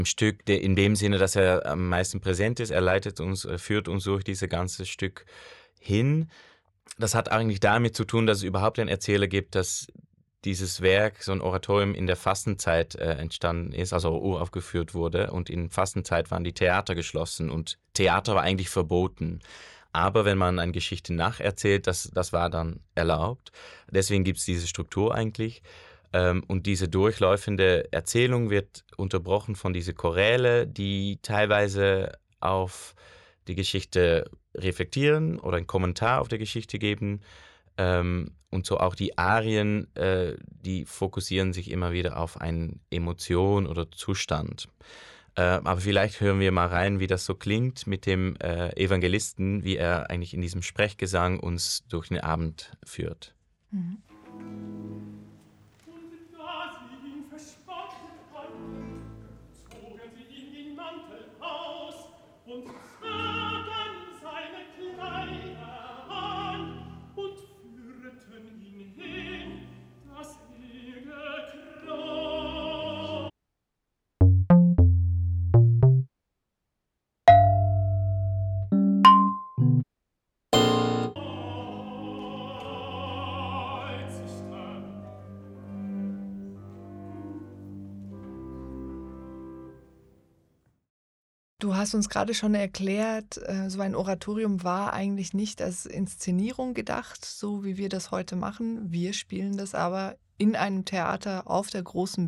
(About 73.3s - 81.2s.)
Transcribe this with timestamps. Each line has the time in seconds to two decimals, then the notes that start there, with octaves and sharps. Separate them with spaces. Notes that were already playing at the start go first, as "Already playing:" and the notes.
74.21 F#2
74.50 F3
74.78 F2
75.54 A#2
75.83 C3
77.28 A1 G2 E5 F5
78.72 G3 C#4
79.05 C6
79.58 B2 D3 B3
80.53 A#1 F2 C6